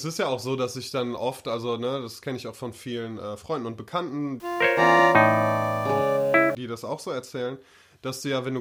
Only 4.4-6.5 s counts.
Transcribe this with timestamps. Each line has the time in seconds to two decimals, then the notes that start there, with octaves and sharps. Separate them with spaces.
4.43 F4
4.60 A#4 C5 C#5
4.77 E3 B3 C#4 F4 D5 A#5
5.15 A2 D#4 D5
5.85 C#3 G#3
6.34 E4